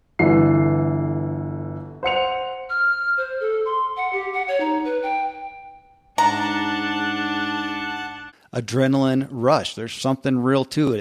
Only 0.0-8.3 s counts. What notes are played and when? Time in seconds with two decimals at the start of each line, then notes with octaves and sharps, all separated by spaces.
0.19 G1 D3 E3 C7
2.03 C5 F#5 C#7 F7
2.70 F6
3.17 C5
3.40 A4
3.65 C6
3.97 F#5
4.13 G4
4.33 F#5
4.48 C#5
4.60 D#4
4.84 B4
5.03 G5
6.18 G#2 D4 F#5 A5 A#5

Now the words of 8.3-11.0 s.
adrenaline rush. There's something real to it.